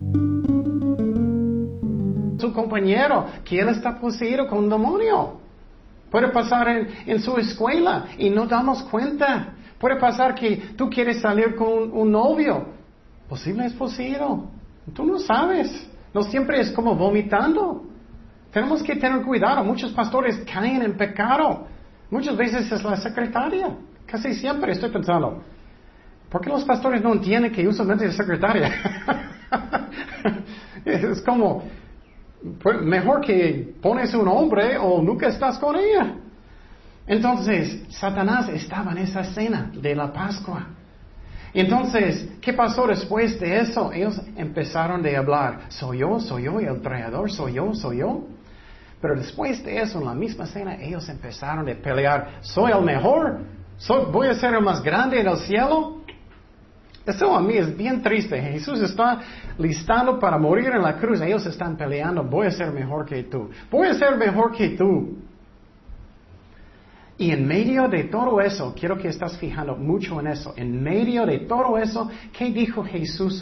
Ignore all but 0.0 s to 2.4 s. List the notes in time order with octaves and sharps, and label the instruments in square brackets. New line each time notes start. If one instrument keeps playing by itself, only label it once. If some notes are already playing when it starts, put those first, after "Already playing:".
Already playing: [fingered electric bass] G2 D3
D4
C4
G#2 C#4
D4
C#4
A3
F#2 C#3 A#3
G2 D3 A3
G3
G#3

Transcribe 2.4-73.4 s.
su compañero, que él está poseído con un demonio. Puede pasar en, su escuela y no damos cuenta. Puede pasar que tú quieres salir con un, novio. Posible es posible. Tú no sabes. No siempre es como vomitando. Tenemos que tener cuidado. Muchos pastores caen en pecado. Muchas veces es la secretaria. Casi siempre estoy pensando, ¿por qué los pastores no entienden que usualmente es secretaria? es como, pues, mejor que pones un hombre o nunca estás con ella. Entonces, Satanás estaba en esa cena de la Pascua. Entonces, ¿qué pasó después de eso? Ellos empezaron a hablar, soy yo, soy yo, el traidor, soy yo, soy yo. Pero después de eso, en la misma cena, ellos empezaron a pelear, soy el mejor, soy, voy a ser el más grande en el cielo. Eso a mí es bien triste. Jesús está listando para morir en la cruz. Ellos están peleando. Voy a ser mejor que tú. Voy a ser mejor que tú. Y en medio de todo eso, quiero que estás fijando mucho en eso. En medio de todo eso, ¿qué dijo Jesús